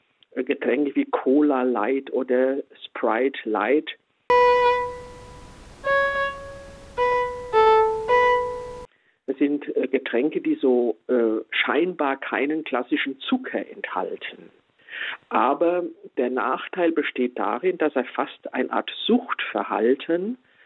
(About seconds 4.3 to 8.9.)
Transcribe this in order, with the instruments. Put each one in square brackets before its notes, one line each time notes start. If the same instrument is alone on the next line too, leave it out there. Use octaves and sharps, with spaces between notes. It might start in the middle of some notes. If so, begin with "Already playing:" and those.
Already playing: [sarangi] B4
C#5
B4
A4
B4